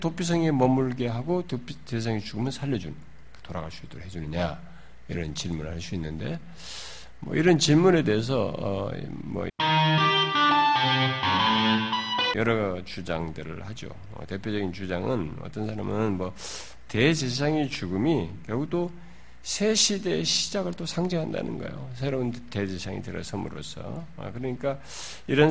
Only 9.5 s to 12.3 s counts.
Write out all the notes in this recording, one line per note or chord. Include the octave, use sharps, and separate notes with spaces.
D#3
G4
D4
A5
C3
F#2
A2
B5
B4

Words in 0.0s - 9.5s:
도피성에 머물게 하고 대제사장이 죽으면 살려주는 돌아갈 수 있도록 해주느냐 이런 질문을 할수 있는데 뭐 이런 질문에 대해서 어뭐